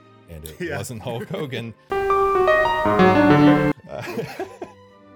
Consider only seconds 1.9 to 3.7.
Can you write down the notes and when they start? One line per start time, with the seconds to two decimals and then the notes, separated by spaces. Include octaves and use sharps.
1.92 G4
2.10 D6
2.35 F#4
2.47 D#5
2.65 A#5
2.85 G#2
2.99 F#3
3.15 D4
3.30 D3
3.47 C5